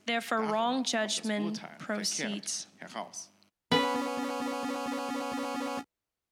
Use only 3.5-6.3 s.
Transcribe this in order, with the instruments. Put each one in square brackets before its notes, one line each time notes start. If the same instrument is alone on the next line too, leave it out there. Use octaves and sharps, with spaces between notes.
[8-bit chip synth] B3 C#4 [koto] B4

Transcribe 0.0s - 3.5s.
Therefore wrong judgment proceeds.